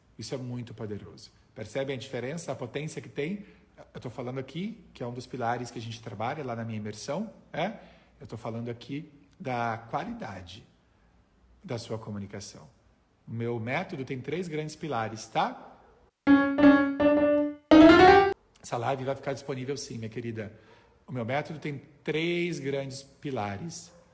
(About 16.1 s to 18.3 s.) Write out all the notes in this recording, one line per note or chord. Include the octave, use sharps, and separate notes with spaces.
C#4
D4
C#4
D4
D4
D#4
E4
F4
F#4
G4